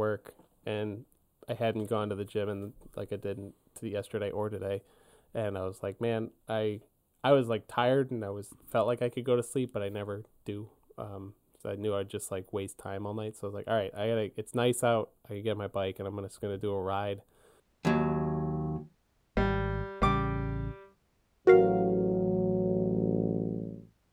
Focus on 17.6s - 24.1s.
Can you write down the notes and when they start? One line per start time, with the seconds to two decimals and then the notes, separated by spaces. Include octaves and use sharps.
17.85 D#2 F#3
19.37 G#1 G3
20.02 A1 C#3 G3 D6
21.47 A1 F#3 F#4 A#4 F5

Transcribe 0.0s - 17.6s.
work and I hadn't gone to the gym and like I didn't to yesterday or today, and I was like, man, I I was like tired and I was felt like I could go to sleep, but I never do. Um, I knew I'd just like waste time all night. So I was like, all right, I gotta. It's nice out. I can get my bike and I'm just gonna do a ride,